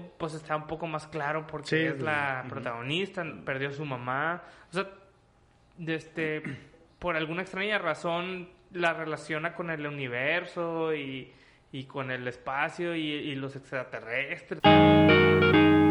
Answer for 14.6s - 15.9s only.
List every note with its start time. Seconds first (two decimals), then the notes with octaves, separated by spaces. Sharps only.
14.64 F#2 D#3 G#3 D#4 G#4
15.09 F#4 A#4
15.42 A#4
15.54 D#4 G#4